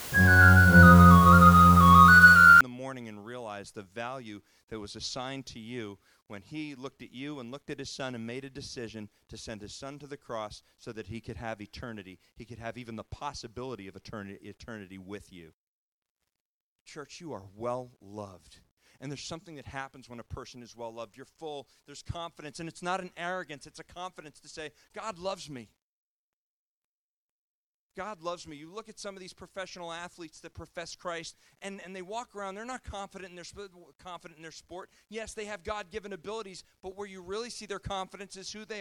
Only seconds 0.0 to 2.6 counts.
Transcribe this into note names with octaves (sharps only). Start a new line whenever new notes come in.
F#2 G#6
F#6
F6
F#6
F2 F#6
D#6
D#6
C#6
F2 D#6
F6
D#6
D#6
D#6
C#6
D#6
F#6
F#6
F6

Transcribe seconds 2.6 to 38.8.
the morning and realize the value that was assigned to you when He looked at you and looked at His Son and made a decision to send His Son to the cross so that He could have eternity. He could have even the possibility of eternity, eternity with you. Church, you are well loved. And there's something that happens when a person is well loved. You're full, there's confidence, and it's not an arrogance, it's a confidence to say, God loves me. God loves me. You look at some of these professional athletes that profess Christ, and, and they walk around. They're not confident in their confident in their sport. Yes, they have God-given abilities, but where you really see their confidence is who they